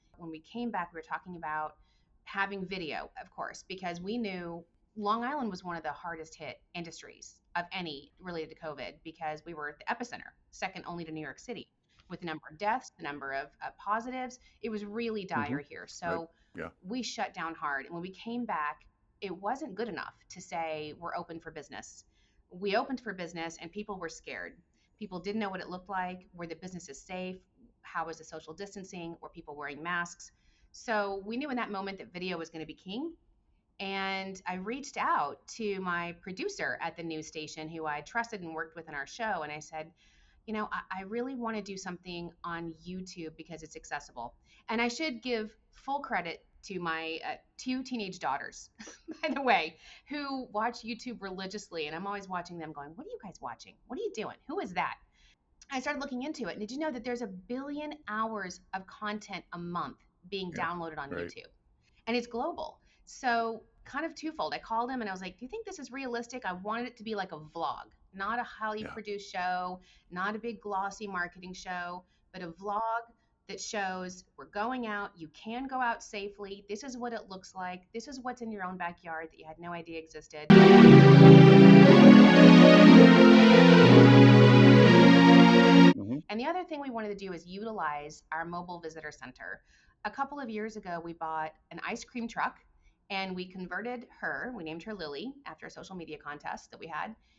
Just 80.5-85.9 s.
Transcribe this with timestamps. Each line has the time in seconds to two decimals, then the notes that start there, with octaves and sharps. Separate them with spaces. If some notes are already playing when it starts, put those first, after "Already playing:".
Already playing: E3 G3 A#3 F#4 G4
80.83 C#3 E3 G3
81.81 F3 G#3 B3 D4 C#5
82.32 D#5
82.81 F3 A3 C4 A#4
83.31 B4
83.81 B2 G#3 C#4
84.80 F3 A#3 C#4 A#4